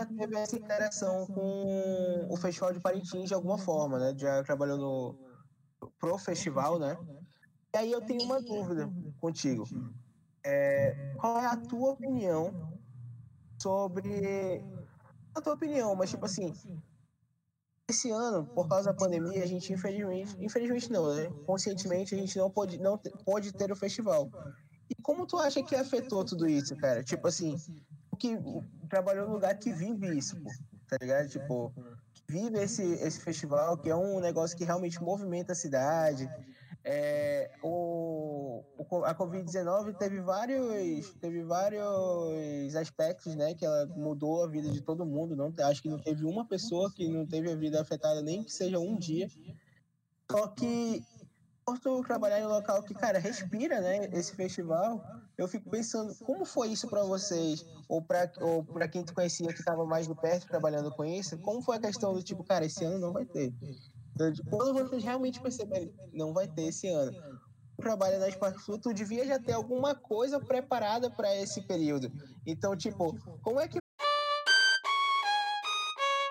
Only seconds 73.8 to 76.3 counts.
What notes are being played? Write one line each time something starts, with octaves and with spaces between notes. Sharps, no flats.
D5
G6
C#6
G#5
D#6
C#5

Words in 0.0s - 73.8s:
teve essa interação com o Festival de Parintins de alguma forma, né? Já trabalhou no, pro festival, né? E aí eu tenho uma dúvida. contigo. É, qual é a tua opinião sobre. A tua opinião, mas tipo assim. Esse ano, por causa da pandemia, a gente infelizmente, infelizmente não, né? Conscientemente a gente não pode, não pode ter o festival. E como tu acha que afetou tudo isso, cara? Tipo assim, o que trabalhou no lugar que vive isso, pô, tá ligado? Tipo, vive esse, esse festival, que é um negócio que realmente movimenta a cidade. É, o, a Covid-19 teve vários, teve vários aspectos, né? Que ela mudou a vida de todo mundo. Não, acho que não teve uma pessoa que não teve a vida afetada, nem que seja um dia. Só que por trabalhar em um local que, cara, respira, né, esse festival, eu fico pensando, como foi isso pra vocês, ou pra, ou quem tu conhecia que tava mais de perto trabalhando com isso, como foi a questão do tipo, cara, esse ano não vai ter. Então, Quando vocês realmente perceberem, não vai ter esse ano. Trabalha na Spark Flu, tu devia já ter alguma coisa preparada pra esse período. Então, tipo, como é que